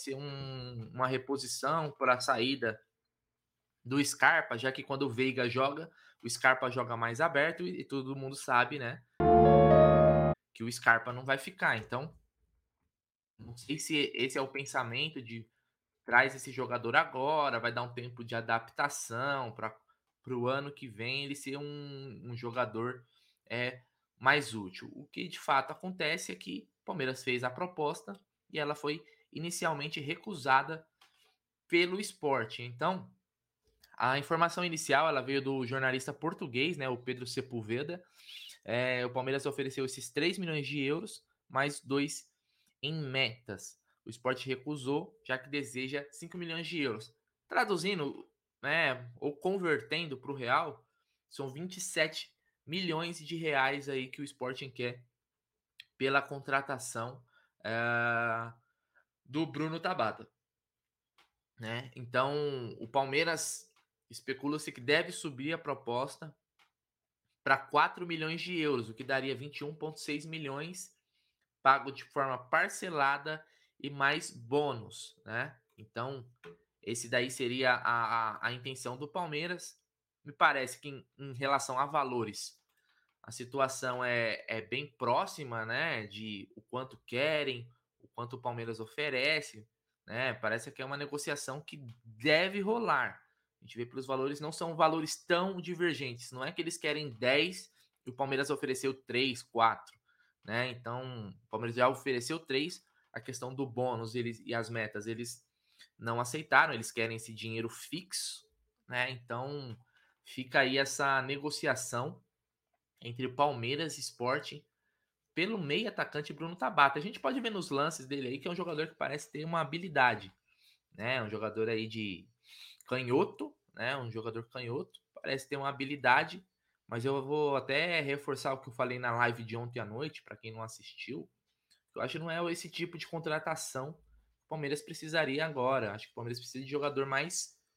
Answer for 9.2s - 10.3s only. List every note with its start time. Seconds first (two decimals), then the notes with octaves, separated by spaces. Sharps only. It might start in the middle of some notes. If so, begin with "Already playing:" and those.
Already playing: D#2 D#3 A3 F4
9.45 C#5
9.70 D#5
9.96 D#5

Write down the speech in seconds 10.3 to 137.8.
que o Scarpa não vai ficar. Então, não sei se esse é o pensamento de traz esse jogador agora, vai dar um tempo de adaptação para o ano que vem ele ser um, um jogador é, mais útil. O que de fato acontece é que o Palmeiras fez a proposta e ela foi inicialmente recusada pelo esporte. Então, a informação inicial ela veio do jornalista português, né, o Pedro Sepulveda. É, o Palmeiras ofereceu esses 3 milhões de euros, mais 2 em metas. O esporte recusou, já que deseja 5 milhões de euros. Traduzindo, né, ou convertendo para o real, são 27 milhões de reais aí que o Sporting quer pela contratação é, do Bruno Tabata. Né? Então, o Palmeiras especula-se que deve subir a proposta para 4 milhões de euros, o que daria 21,6 milhões pago de forma parcelada e mais bônus, né? Então, esse daí seria a, a, a intenção do Palmeiras. Me parece que em, em, relação a valores, a situação é, é bem próxima, né? De o quanto querem, o quanto o Palmeiras oferece, né? Parece que é uma negociação que deve rolar. A gente vê pelos valores, não são valores tão divergentes. Não é que eles querem 10 e o Palmeiras ofereceu 3, 4. Né? Então, o Palmeiras já ofereceu 3. A questão do bônus eles, e as metas, eles não aceitaram, eles querem esse dinheiro fixo. Né? Então, fica aí essa negociação entre Palmeiras e Sporting pelo meio atacante Bruno Tabata. A gente pode ver nos lances dele aí que é um jogador que parece ter uma habilidade, né? Um jogador aí de canhoto, né? Um jogador canhoto, parece ter uma habilidade, mas eu vou até reforçar o que eu falei na live de ontem à noite, para quem não assistiu. Eu acho que não é esse tipo de contratação que o Palmeiras precisaria agora. Acho que o Palmeiras precisa de jogador mais